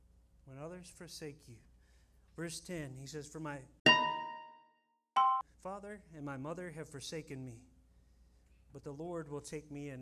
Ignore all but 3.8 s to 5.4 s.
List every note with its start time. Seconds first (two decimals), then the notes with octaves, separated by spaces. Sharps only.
3.86 D#5 A#5 B5
5.16 G5 C6 E6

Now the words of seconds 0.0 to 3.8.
When others forsake you. Verse 10, he says, For my